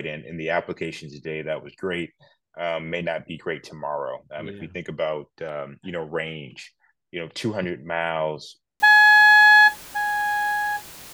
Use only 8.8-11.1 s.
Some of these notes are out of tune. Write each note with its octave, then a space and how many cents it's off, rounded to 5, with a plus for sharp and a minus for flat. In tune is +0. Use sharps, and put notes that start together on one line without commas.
G#5 +30
G#5 +0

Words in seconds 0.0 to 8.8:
And in the applications today, that was great, um, may not be great tomorrow. Um, if you think about, um, you know, range, you know, 200 miles